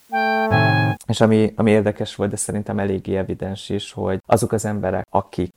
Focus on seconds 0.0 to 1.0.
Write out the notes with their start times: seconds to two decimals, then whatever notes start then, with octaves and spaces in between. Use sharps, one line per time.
0.12 A3 G5
0.50 A2 C3 D#3 G#5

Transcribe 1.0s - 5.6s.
És ami, ami érdekes volt, de szerintem eléggé evidens is, hogy azok az emberek, akik